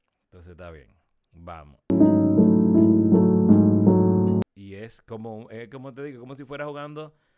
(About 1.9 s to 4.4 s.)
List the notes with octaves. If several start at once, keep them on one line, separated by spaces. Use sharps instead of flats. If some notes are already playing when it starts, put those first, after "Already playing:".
Already playing: G#2 F#3 A3 C#4 E4
G#2 D#4
F#3 A3
G#2 E4
F#3 A3
G#2
F#3 A3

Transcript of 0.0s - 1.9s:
Entonces está bien, vamos.